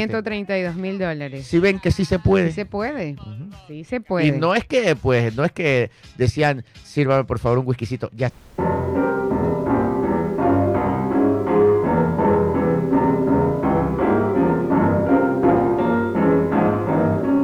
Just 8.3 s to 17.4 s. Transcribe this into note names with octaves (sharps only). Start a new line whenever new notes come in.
F1 F2 C3 G3
C3 G3 C4 G4 A#4
E1 E2 C3
C2 A#2 G3 C4 G4
E2 E3 G3
G1 G2 G3 C#4 F4
C2 C3 G3
G#2 G3 C#4 E4
G#2 F3 G#3
F1 E2 E3 A#3
F1 F2 C3 E3 G#3
E2 C3 E3
E1 E2 C3 G3 C4
E1 E2 C#3
C#2 C3 E3 G3
G#2 G3 A#3 E4 G4
E2 C3 F3 A#3
G1 F2 C3 E3 A#3
C3 G3 C4 F4 A#4
C2 A#2 F3 C4 F4
G2 F3 A#3
F2 E3 G#3 C#4
A#1 G#2 F3 G#3
G#1 G2 E3 A#3
C3 G3 C#4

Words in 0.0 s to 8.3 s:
132 mil dólares. Si ven que sí se puede. Sí se puede. Sí se puede. Y no es que, pues, no es que decían, sírvame por favor un whiskycito, ya